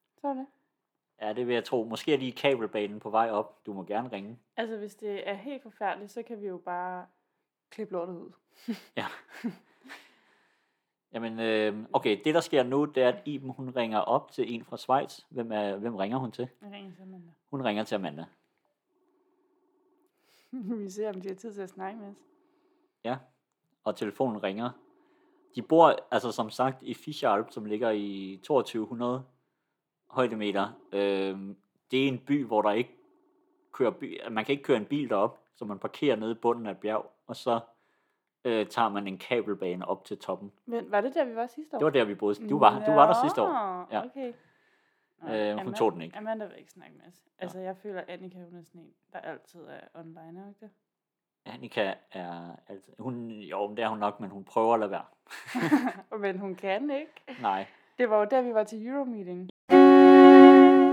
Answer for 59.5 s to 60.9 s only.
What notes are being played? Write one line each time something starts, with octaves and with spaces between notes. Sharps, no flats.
C#4 F#4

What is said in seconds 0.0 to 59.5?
Så er det. Ja, det vil jeg tro. Måske er de i kabelbanen på vej op. Du må gerne ringe. Altså, hvis det er helt forfærdeligt, så kan vi jo bare Klip lortet ud. Ja. Jamen, øh, okay, det der sker nu, det er, at Iben, hun ringer op til en fra Schweiz. Hvem, er, hvem ringer hun til? Jeg ringer til Amanda. Hun ringer til Amanda. Vi ser, om de har tid til at snakke med os. Ja, og telefonen ringer. De bor, altså som sagt, i Fischalp, som ligger i 2200 højdemeter. Øh, det er en by, hvor der ikke kører by, man kan ikke køre en bil derop, så man parkerer nede i bunden af et bjerg, og så øh, tager man en kabelbane op til toppen. Men var det der, vi var sidste år? Det var der, vi boede. Du var, du var der sidste år. Ja. Okay. Øh, hun Amanda- tog den ikke. Amanda vil ikke snakke med os. Altså, jeg føler, at Annika hun er sådan en, der altid er online, er ikke det? Annika er altid, hun, jo, det er hun nok, men hun prøver at lade være. Men hun kan ikke. Nej. Det var jo der, vi var til Euromeeting.